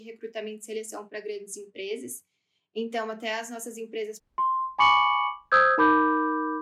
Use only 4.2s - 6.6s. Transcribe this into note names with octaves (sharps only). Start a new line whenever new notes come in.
C6
G#5 B5 C#6 D6 C#7 F#7
C5 D#6 E6 G6 G#6
D#4 A#4 B5 D6 G6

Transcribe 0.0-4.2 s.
recrutamento e seleção para grandes empresas. Então, até as nossas empresas